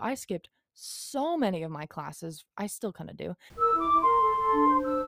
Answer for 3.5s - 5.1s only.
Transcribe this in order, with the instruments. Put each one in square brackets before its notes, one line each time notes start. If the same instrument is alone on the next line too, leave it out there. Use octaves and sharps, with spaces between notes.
[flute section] A#4 E6
E4
D6
E4
A#4 C6
A4
A4
D4
C5
D4 E6